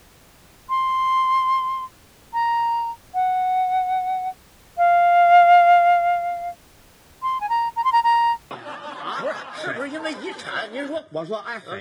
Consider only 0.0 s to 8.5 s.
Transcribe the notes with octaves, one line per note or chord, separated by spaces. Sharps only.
C6
A#5
F#5
F5
C6
G#5
A#5
A#5
C6
A#5
A#5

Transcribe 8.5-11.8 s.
啊，不是，是不是因为遗产？您说我说，哎，